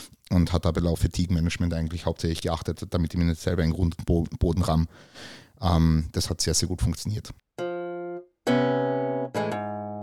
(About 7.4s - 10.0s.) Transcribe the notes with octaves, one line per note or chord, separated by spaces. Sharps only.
F3
C3 B3 C#4
A2 E3 G#3
G#2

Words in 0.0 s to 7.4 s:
und hat da ein bisschen auf Fatigue-Management eigentlich hauptsächlich geachtet, damit ich mir nicht selber einen runden Boden. Ähm, das hat sehr, sehr gut funktioniert.